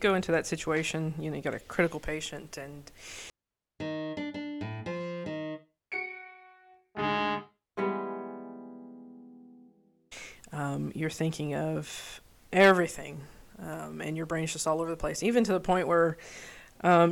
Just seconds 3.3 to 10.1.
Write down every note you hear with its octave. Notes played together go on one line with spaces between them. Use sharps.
D#3
D4
D4
A2
F3
D#3
F#4 C#7 D7
D2 G#2 D3 G#3
E3 G3 G#3 B3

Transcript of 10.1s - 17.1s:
um, you're thinking of everything, um, and your brain's just all over the place, even to the point where um,